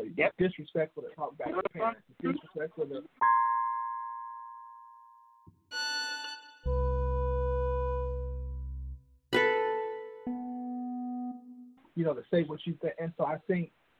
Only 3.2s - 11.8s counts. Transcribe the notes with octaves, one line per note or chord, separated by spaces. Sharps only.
A#5 C6 G#6
A5 F#6
C2 B4
A4 B4 B5
B3